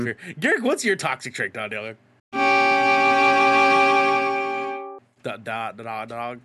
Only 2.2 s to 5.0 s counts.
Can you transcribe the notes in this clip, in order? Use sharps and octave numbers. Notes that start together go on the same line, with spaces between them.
C#4 G4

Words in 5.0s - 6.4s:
dog, dog, dog, dog.